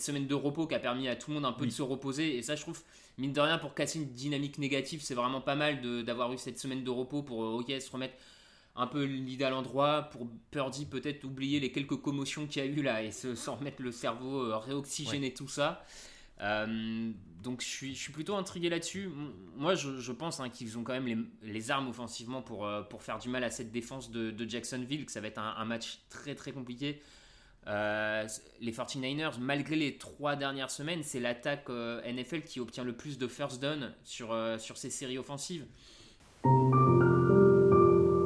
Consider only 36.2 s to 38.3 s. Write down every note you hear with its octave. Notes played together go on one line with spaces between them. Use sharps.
C3 A#5
D6
F2
F6
G3
F2 D6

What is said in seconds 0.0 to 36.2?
semaine de repos qui a permis à tout le monde un peu de se reposer. Et ça, je trouve, mine de rien, pour casser une dynamique négative, c'est vraiment pas mal d'avoir eu cette semaine de repos pour euh, ok se remettre un peu l'idée à l'endroit, pour Purdy peut-être oublier les quelques commotions qu'il y a eu là et se, remettre le cerveau euh, réoxygéner tout ça. Euh, donc je suis, je suis plutôt intrigué là-dessus. Moi je, pense hein, qu'ils ont quand même les, armes offensivement pour, euh, pour faire du mal à cette défense de, Jacksonville, que ça va être un, match très très compliqué. les 49ers, malgré les trois dernières semaines, c'est l'attaque NFL qui obtient le plus de first down sur, sur ces séries offensives.